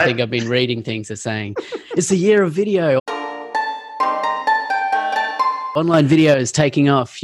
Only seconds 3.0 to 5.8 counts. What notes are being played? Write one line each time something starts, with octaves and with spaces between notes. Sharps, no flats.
D3 F3 A#3 A#4
A5
G3 C4 D#4 C6
A#5
A5
G5
D#3 A3 G5
G5
A5
C6